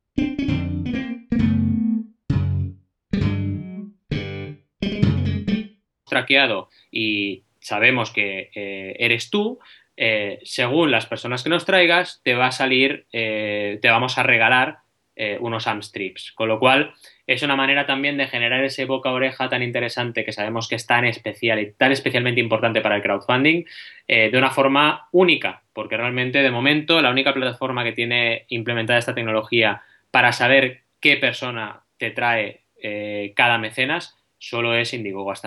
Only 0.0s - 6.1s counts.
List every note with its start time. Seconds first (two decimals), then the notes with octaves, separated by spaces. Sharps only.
0.18 C4 D4
0.39 C#4
0.48 F2 D3 C4 D4
0.86 B3
0.93 A#3 C4
1.32 A#3
1.39 F#2 C#3 A3 B3
2.30 F#2 C#3
3.13 G3
3.21 G2 D3 F#3 G#3
4.11 G2 D3
4.82 G3
4.92 G#3
5.02 F#2 C#3 G3 A3
5.17 B3
5.25 G#3 A#3
5.48 G3 A3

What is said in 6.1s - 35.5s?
traqueado y sabemos que eh, eres tú, eh, según las personas que nos traigas, te va a salir, eh, te vamos a regalar unos AMStrips. Con lo cual, es una manera también de generar ese boca oreja tan interesante que sabemos que es tan especial y tan especialmente importante para el crowdfunding eh, de una forma única, porque realmente de momento la única plataforma que tiene implementada esta tecnología para saber qué persona te trae eh, cada mecenas solo es Indiegogo hasta